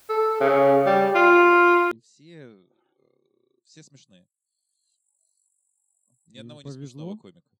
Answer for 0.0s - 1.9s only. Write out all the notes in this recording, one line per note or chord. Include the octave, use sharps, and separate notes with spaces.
A4
C#3
G3
F4